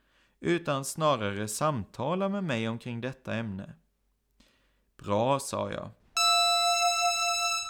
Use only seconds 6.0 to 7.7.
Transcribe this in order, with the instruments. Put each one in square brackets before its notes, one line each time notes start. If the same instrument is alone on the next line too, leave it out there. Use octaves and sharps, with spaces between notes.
[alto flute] F5 [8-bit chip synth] E6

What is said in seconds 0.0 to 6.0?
utan snarare samtala med mig omkring detta ämne. Bra, sa jag.